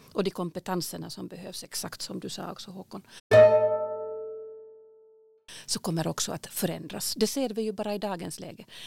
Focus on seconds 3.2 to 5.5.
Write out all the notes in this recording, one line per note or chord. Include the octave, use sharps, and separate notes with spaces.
A4 D#5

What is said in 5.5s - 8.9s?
så kommer också att förändras. Det ser vi ju bara i dagens läge.